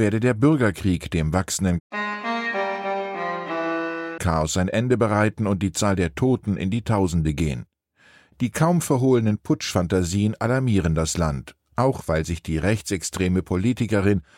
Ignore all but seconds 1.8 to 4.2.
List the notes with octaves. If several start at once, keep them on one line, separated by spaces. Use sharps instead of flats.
G#3
A#3
G3
G3
F3
E3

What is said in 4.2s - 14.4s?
Chaos ein Ende bereiten und die Zahl der Toten in die Tausende gehen. Die kaum verhohlenen Putschfantasien alarmieren das Land, auch weil sich die rechtsextreme Politikerin